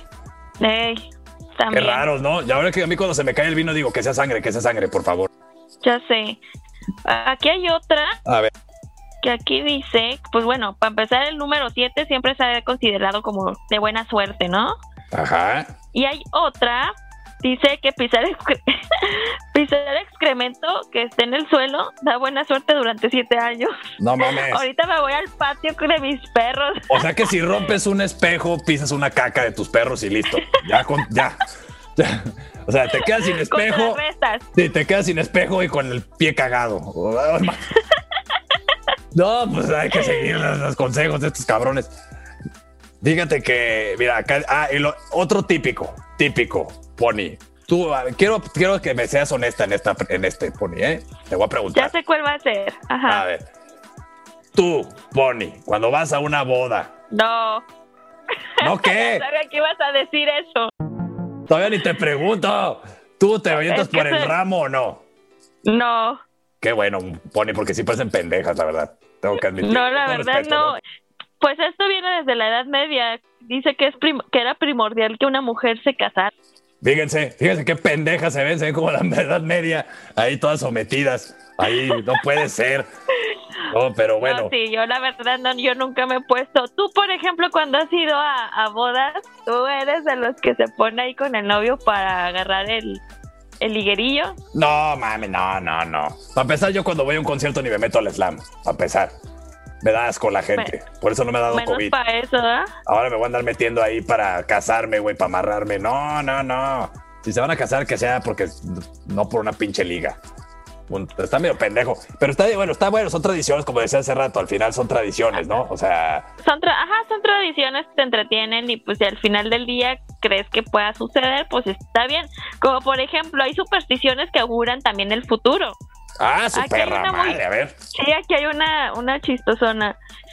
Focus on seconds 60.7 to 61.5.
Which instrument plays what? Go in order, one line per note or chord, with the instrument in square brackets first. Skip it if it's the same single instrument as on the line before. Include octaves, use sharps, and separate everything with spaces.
[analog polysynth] A2 E3 A3 C#4 F4 [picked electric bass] D#3
[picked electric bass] F3
F3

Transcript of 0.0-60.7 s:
Ey, Qué también. raros, ¿no? Y ahora que a mí cuando se me cae el vino digo que sea sangre, que sea sangre, por favor. Ya sé. Aquí hay otra A ver. que aquí dice, pues bueno, para empezar el número 7 siempre se ha considerado como de buena suerte, ¿no? Ajá. Y hay otra, dice que pisar, excre- pisar excremento que esté en el suelo da buena suerte durante siete años. No mames. Ahorita me voy al patio de mis perros. O sea que si rompes un espejo, pisas una caca de tus perros y listo. Ya, con, ya. ya. O sea, te quedas sin espejo. Sí, te quedas sin espejo y con el pie cagado. No, pues hay que seguir los, los consejos de estos cabrones. Fíjate que, mira, acá, ah, y lo, otro típico, típico, Pony. Tú, a ver, quiero, quiero que me seas honesta en esta, en este, Pony, ¿eh? Te voy a Ya preguntar. sé cuál va a ser. A Ajá. ver, tú, Pony, cuando vas a una boda, No. ¿no qué? Sabía que ibas a decir eso.